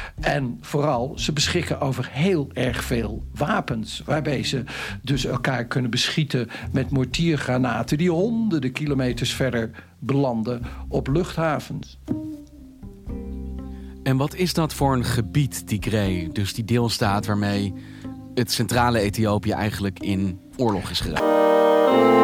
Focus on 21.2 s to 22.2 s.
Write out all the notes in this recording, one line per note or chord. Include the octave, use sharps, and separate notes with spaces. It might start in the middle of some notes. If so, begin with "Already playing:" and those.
Already playing: G3 A#3 D#4
A#2 A3 C4